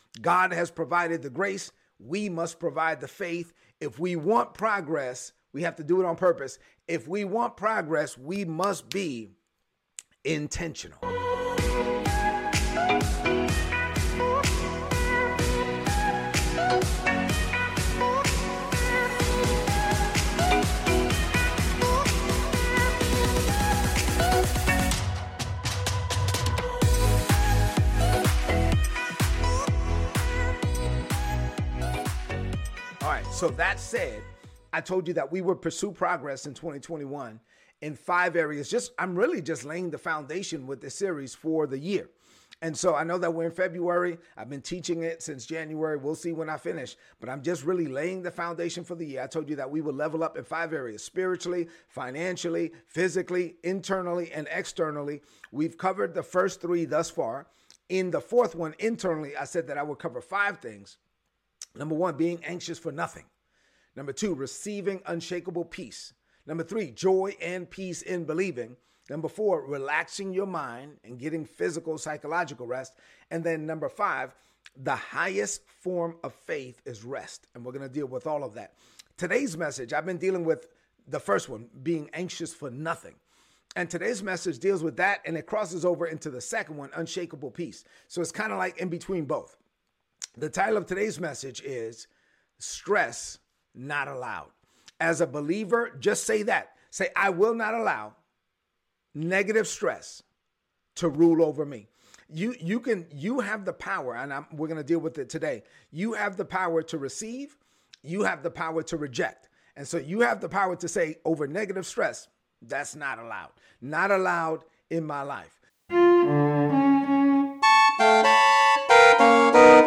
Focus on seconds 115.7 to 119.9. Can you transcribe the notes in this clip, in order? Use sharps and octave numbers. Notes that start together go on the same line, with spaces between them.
F4
D3
C#4
C#4
A5 C#6
A3 F5 G5
C#5 A5 B5
A#4 B4 F5 G5
A#3 C#4 C#5 F5
B3 D#4 A#4 B4